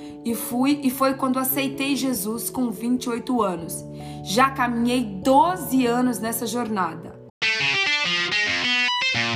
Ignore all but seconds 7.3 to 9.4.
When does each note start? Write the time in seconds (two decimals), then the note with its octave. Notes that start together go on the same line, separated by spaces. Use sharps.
7.43 A3
7.61 C#3
7.74 G4
7.87 D4
8.06 F3
8.32 G#3
8.46 F2
8.64 B3
8.88 B5
9.02 C5
9.15 A#2